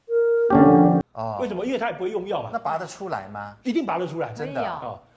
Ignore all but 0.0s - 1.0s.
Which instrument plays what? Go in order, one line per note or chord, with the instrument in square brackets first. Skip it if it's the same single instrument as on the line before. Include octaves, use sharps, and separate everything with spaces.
[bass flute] A#4
[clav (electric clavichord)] D3 C#4 G4 [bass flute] A#3
[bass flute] F3